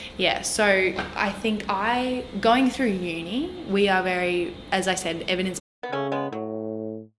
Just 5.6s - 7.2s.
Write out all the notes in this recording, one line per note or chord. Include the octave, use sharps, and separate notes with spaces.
B3
C#3 A3 C#4
G#3 B3
A2 F#3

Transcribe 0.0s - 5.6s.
Yeah, so I think I going through uni, we are very, as I said, evidence